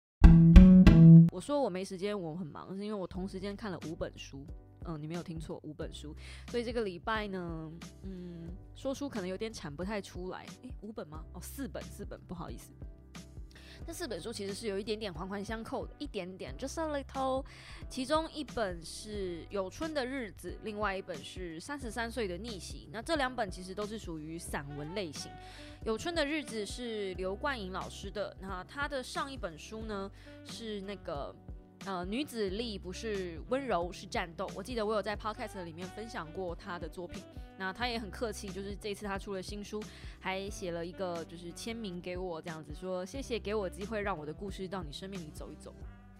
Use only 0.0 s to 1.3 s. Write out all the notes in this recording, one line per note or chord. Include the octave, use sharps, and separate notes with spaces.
E3
F#3
E3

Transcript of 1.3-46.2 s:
我说我没时间，我很忙，是因为我同时间看了五本书。嗯，你没有听错，五本书。所以这个礼拜呢，嗯，说书可能有点产不太出来。诶，五本吗？哦，四本，四本，不好意思。这四本书其实是有一点点环环相扣的，一点点，just a little。其中一本是有春的日子，另外一本是三十三岁的逆袭。那这两本其实都是属于散文类型。有春的日子是刘冠颖老师的，那他的上一本书呢是那个呃，女子力不是温柔，是战斗。我记得我有在 podcast 里面分享过她的作品，那她也很客气，就是这次她出了新书，还写了一个就是签名给我，这样子说谢谢给我机会让我的故事到你生命里走一走。